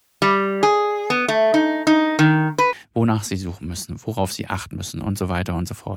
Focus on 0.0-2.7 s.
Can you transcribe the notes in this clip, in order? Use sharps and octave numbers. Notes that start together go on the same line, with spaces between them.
G3
G#4
B3
A3
D#4
D#4
D#3
B4